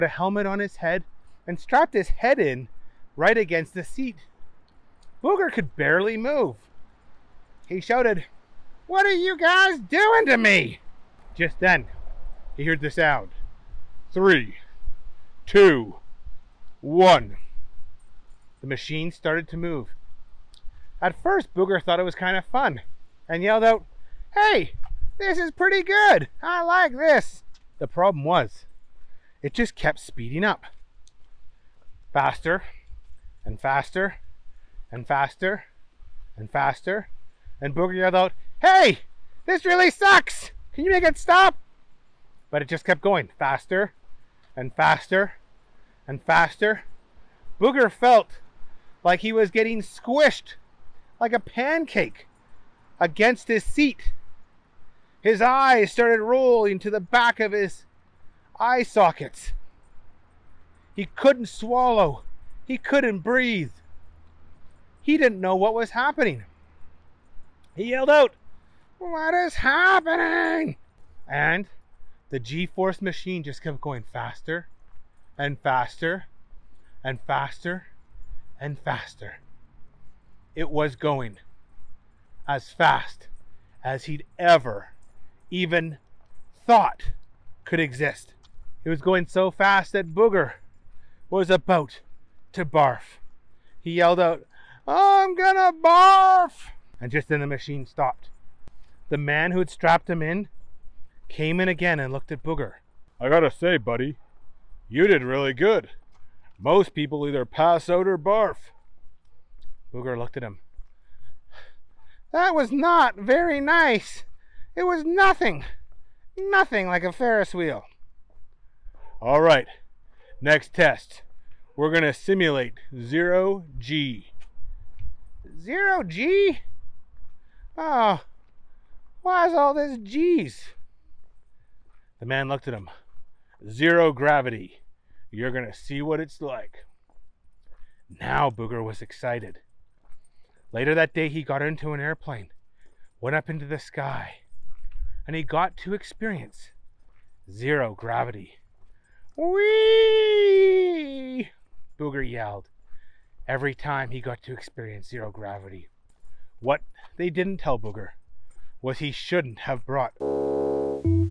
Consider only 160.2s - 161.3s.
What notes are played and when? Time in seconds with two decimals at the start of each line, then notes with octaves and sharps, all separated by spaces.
160.21 C#2
161.05 F#2 E4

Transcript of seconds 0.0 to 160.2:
a helmet on his head and strapped his head in right against the seat. Booger could barely move. He shouted, What are you guys doing to me? Just then, he heard the sound. Three, two, one. The machine started to move. At first, Booger thought it was kind of fun and yelled out, Hey, this is pretty good. I like this. The problem was, it just kept speeding up. Faster and faster and faster and faster. And Booger yelled out, Hey, this really sucks. Can you make it stop? But it just kept going faster and faster and faster. Booger felt like he was getting squished like a pancake against his seat. His eyes started rolling to the back of his eye sockets. He couldn't swallow. He couldn't breathe. He didn't know what was happening. He yelled out, What is happening? And the G Force machine just kept going faster and faster and faster and faster. It was going as fast as he'd ever even thought could exist. It was going so fast that Booger was about to barf. He yelled out, I'm gonna barf! And just then the machine stopped. The man who had strapped him in came in again and looked at Booger. I gotta say, buddy, you did really good. Most people either pass out or barf. Booger looked at him. That was not very nice. It was nothing. Nothing like a Ferris wheel. All right, next test. We're gonna simulate zero G. Zero G? Oh, why's all this G's? The man looked at him. Zero gravity. You're gonna see what it's like. Now Booger was excited. Later that day, he got into an airplane, went up into the sky, and he got to experience zero gravity. Whee! Booger yelled every time he got to experience zero gravity. What they didn't tell Booger was he shouldn't have brought